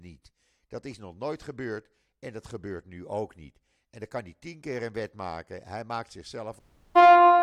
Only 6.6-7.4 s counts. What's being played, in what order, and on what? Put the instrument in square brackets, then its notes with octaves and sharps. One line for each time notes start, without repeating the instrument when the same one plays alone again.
[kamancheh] F4